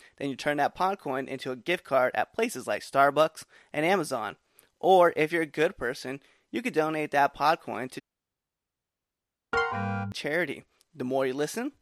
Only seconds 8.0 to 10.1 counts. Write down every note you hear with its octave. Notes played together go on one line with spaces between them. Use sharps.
A#4 F#5 G5 A#5 C6 C#6 F6
G#2 G3 A#3 B4 G5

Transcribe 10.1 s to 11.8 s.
charity. The more you listen,